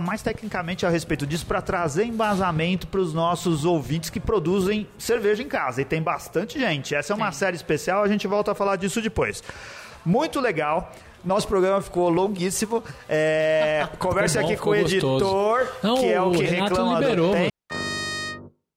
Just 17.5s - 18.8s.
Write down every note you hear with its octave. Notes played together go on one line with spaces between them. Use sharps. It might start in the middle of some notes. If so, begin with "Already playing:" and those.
G1 E2 D#5